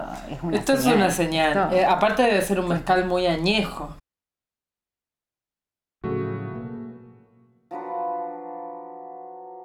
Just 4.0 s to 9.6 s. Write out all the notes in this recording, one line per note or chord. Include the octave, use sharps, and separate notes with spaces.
A2 C#3 F3 F#3 A3 F#4
B2 A#3 B3
F3 F#3 D4 B4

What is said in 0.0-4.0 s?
es una Esto es una señal. Eh, aparte de ser un mezcal muy añejo.